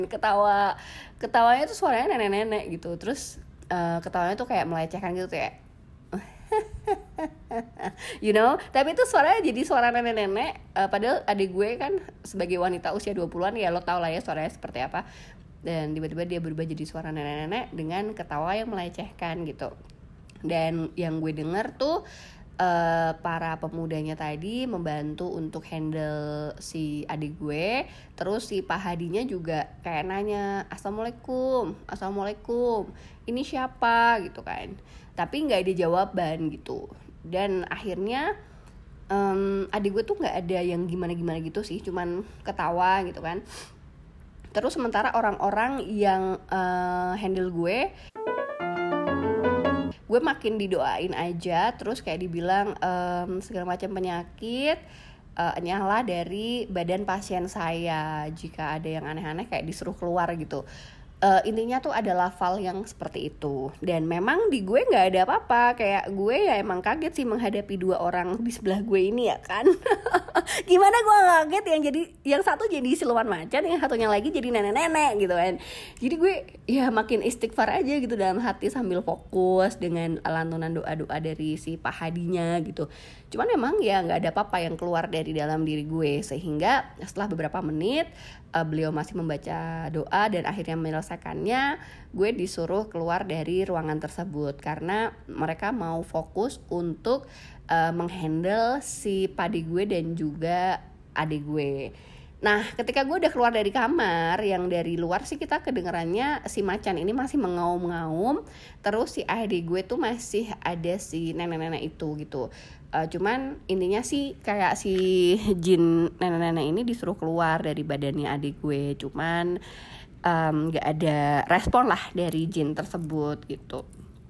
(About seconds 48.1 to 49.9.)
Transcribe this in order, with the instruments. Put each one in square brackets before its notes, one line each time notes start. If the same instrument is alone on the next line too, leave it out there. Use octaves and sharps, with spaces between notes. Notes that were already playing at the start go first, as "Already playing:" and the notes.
[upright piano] A4
B4
C#5
D5
[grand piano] F3 [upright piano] F4 F5
[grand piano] F3 [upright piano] F4 F5
[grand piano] F3 [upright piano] D4 D5
[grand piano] F#1 [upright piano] C#4 C#5
[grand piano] F2 [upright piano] A3 A4
[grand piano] F2
[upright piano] B3 B4
[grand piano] F2
[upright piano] C#4 C#5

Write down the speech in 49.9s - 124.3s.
gue makin didoain aja. Terus kayak dibilang um, segala macam penyakit uh, nyala dari badan pasien saya. Jika ada yang aneh-aneh kayak disuruh keluar gitu uh, intinya tuh ada lafal yang seperti itu. Dan memang di gue nggak ada apa-apa. Kayak gue ya emang kaget sih menghadapi dua orang di sebelah gue ini ya kan? Gimana gue kaget yang jadi yang satu jadi siluman macan yang satunya lagi jadi nenek-nenek gitu kan. Jadi gue ya makin istighfar aja gitu dalam hati sambil fokus dengan lantunan doa-doa dari si Pak Hadinya gitu cuman memang ya nggak ada apa-apa yang keluar dari dalam diri gue. Sehingga setelah beberapa menit uh, beliau masih membaca doa dan akhirnya menyelesaikannya gue disuruh keluar dari ruangan tersebut. Karena mereka mau fokus untuk uh, menghandle si padi gue dan juga adik gue Nah, ketika gue udah keluar dari kamar, yang dari luar sih kita kedengerannya si macan ini masih mengaum-ngaum, terus si adik gue tuh masih ada si nenek-nenek itu gitu. Uh, cuman intinya sih kayak si jin nenek-nenek ini disuruh keluar dari badannya adik gue, cuman um, gak ada respon lah dari jin tersebut gitu.